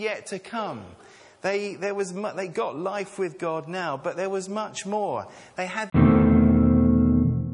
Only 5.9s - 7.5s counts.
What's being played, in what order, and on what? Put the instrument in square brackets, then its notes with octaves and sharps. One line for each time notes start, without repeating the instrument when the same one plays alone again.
[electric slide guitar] E2 B2 D#3 A3 C4